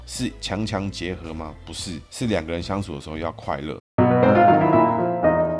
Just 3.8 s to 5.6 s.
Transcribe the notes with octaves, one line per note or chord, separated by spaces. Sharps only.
B2 F#3
B4
G#2 C4 C5
F4 F5
D#3 F#3 F4 F5
E4 E5
A#2 E4 E5
F3
E2 D#4 D#5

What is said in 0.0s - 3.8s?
是强强结合吗？不是，是两个人相处的时候要快乐。